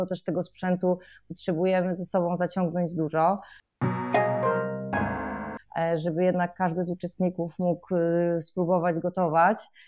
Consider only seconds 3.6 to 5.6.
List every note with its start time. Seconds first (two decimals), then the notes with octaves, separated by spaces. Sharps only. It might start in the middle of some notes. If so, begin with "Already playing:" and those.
3.81 B2 F#3
4.14 C2 G#4 D#5 F5
4.43 A#4 C5
4.93 G#1 D2 G#5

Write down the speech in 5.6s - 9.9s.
e, żeby jednak każdy z uczestników mógł y, spróbować gotować